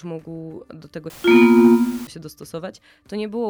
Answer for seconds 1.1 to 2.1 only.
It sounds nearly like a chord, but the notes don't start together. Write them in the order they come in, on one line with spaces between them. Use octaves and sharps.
F4 A#3 B3